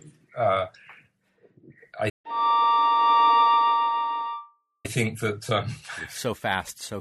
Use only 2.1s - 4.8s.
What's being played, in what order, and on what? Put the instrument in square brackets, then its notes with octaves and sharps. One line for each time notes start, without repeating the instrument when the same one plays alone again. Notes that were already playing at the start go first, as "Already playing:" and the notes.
[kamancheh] A#5 D6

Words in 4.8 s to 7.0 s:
think that um, so fast, so